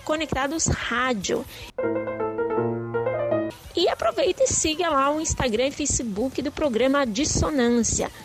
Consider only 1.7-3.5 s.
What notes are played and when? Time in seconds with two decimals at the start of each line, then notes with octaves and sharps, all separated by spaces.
1.78 C5
1.83 A2 A#4
1.95 C5
2.07 C5
2.20 A4
2.38 A#4
2.50 A4
2.57 A#2 A#4
2.94 A#4
3.06 C5
3.14 D#5
3.19 D5
3.31 A2 D#5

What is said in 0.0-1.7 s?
Conectados Rádio.